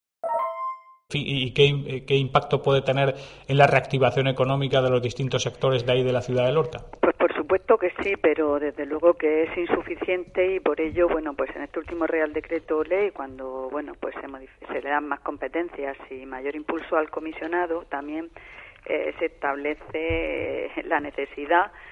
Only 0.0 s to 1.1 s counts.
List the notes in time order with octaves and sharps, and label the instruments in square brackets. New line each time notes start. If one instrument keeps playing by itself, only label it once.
[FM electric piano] E5
A#5
E5
C6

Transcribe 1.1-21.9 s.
fin y qué, qué impacto puede tener en la reactivación económica de los distintos sectores de ahí de la ciudad de Lorca Pues supuesto que sí, pero desde luego que es insuficiente y por ello, bueno, pues en este último Real Decreto Ley, cuando, bueno, pues se, se le dan más competencias y mayor impulso al comisionado, también eh, se establece eh, la necesidad